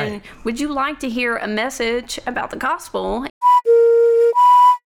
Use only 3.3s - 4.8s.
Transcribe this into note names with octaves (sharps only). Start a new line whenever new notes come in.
B5
A#4
B5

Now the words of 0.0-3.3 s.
and would you like to hear a message about the gospel?